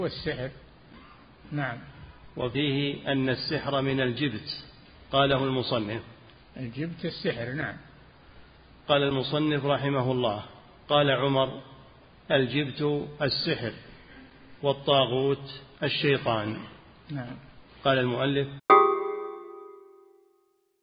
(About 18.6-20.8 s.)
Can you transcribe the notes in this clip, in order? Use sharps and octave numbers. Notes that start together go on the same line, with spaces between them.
F4 G4 G#4 G5 D#6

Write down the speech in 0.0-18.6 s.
السحر. نعم. وفيه أن السحر من الجبت قاله المصنف. الجبت السحر نعم. قال المصنف رحمه الله قال عمر الجبت السحر والطاغوت الشيطان. نعم. قال المؤلف